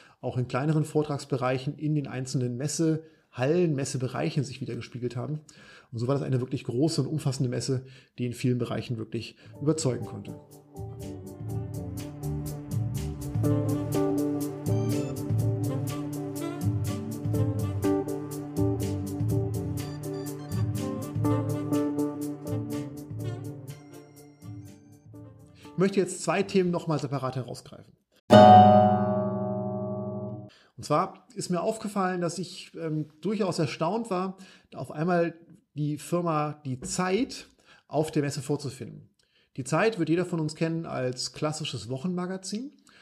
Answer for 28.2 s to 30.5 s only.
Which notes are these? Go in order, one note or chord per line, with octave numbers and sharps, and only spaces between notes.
G#2 B2 G3 D#5 F#5